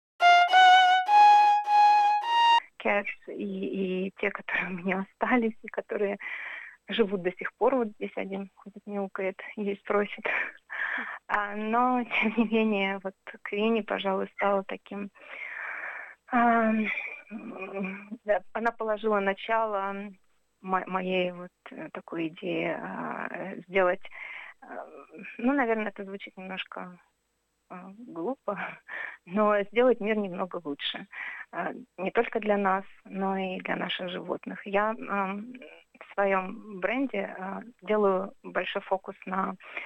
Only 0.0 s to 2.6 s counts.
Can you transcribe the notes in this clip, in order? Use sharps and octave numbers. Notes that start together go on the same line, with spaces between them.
F5
F#5
G#5
G#5
A#5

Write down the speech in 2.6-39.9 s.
Cats и, и те, которые у меня остались, и которые живут до сих пор. Вот здесь один ходит, мяукает, есть просит. А, но, тем не менее, вот Квинни, пожалуй, стала таким... А, да, она положила начало моей вот такой идеи а, сделать... А, ну, наверное, это звучит немножко глупо, но сделать мир немного лучше. А, не только для нас, но и для наших животных. Я в своем бренде а, делаю большой фокус на